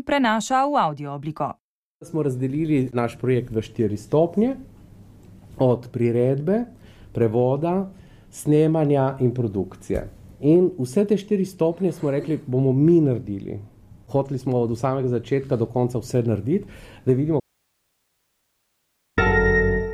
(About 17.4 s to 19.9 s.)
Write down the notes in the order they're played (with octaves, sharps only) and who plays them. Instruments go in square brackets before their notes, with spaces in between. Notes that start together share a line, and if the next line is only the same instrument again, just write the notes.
[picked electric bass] G1 F#2 [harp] A4 A#4 [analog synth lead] A#6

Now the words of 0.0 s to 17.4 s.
prenaša v audio obliko. Smo razdelili naš projekt v štiri stopnje, od priredbe, prevoda, snemanja in produkcije. In vse te štiri stopnje smo rekli, bomo mi naredili. Hoteli smo od samega začetka do konca vse narediti, da vidimo,